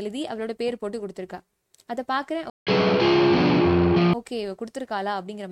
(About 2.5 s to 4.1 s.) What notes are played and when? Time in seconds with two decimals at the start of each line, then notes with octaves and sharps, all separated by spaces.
2.68 F#3 A3 C#4 G#4 B4
3.00 G#2 F4 G#4
3.32 F3 B3 D4
3.64 F2
3.96 F3